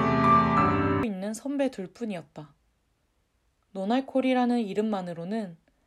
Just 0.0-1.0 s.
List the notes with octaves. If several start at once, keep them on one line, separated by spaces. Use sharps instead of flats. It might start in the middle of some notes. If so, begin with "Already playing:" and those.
Already playing: E2 C3 A3 D6
D6
A1 G2 G3 E6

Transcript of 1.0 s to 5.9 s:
있는 선배 둘 뿐이었다. 노날콜이라는 이름만으로는